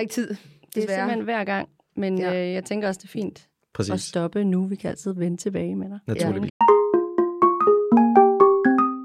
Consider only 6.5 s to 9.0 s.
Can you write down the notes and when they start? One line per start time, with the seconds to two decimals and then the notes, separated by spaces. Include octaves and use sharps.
6.61 A#5
6.68 G#4 C6
6.94 F4
7.18 F4
7.42 F4 C#6
7.61 D#6
7.67 G#4
7.92 A#3
7.97 G#5
8.16 G4 G5
8.40 G4 C#6
8.65 C4 G#6
8.78 D#6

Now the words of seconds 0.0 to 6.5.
ikke tid. Det er simpelthen hver gang. Men Ja. øh, jeg tænker også, det er fint at Præcis, stoppe nu. Vi kan altid vende tilbage med dig. naturligvis.